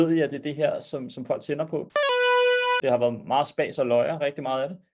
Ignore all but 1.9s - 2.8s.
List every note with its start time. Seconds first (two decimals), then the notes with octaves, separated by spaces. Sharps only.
1.96 D5
2.03 C#5
2.09 B4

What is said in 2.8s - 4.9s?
Det har været meget spas og løjer, rigtig meget af det.